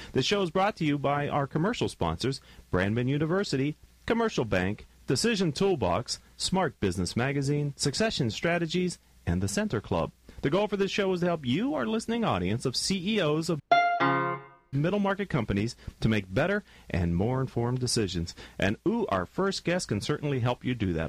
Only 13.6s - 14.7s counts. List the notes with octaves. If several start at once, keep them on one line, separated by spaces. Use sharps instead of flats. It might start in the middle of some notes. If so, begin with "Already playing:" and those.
F5
C#3 F3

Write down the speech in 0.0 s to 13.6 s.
The show is brought to you by our commercial sponsors Brandman University, Commercial Bank, Decision Toolbox, Smart Business Magazine, Succession Strategies, and the Center Club. The goal for this show is to help you, our listening audience of CEOs of